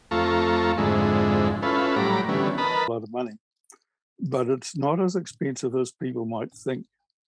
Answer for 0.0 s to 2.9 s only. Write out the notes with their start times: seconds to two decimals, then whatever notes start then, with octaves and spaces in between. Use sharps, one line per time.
0.11 F2 A3 F4 A4 A#5 C#6
0.78 F2 G#2 D3 G#3 E4
1.62 C#4 E4 F4 A4 B4
1.96 A2 F#3 G3 A#5 B5 D6
2.29 D3 E3 G3 B3 C#4
2.58 A#4 B4 D#5 A5 B5